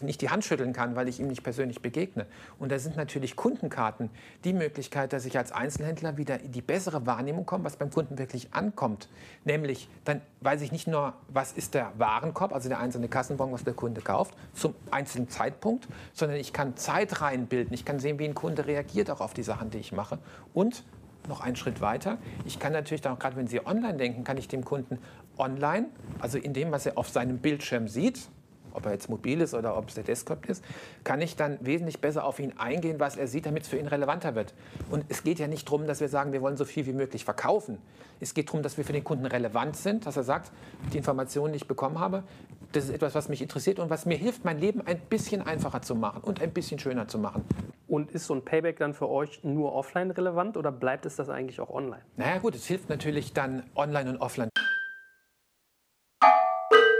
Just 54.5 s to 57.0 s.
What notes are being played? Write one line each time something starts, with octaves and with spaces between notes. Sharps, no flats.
G6 G7
E5 F#5 G#5 A5 D6 D#6
A4 A#4 D#6 G6 B6 F#7